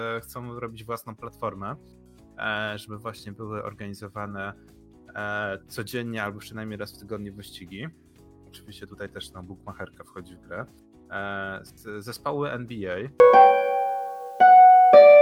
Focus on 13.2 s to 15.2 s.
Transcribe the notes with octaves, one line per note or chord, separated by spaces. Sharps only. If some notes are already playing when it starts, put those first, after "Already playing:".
Already playing: B4 C#5
G5
F#5
D5